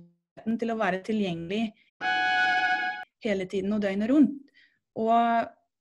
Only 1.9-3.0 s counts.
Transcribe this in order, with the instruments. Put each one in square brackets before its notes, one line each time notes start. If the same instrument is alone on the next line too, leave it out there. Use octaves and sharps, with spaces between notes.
[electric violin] F#5 G#5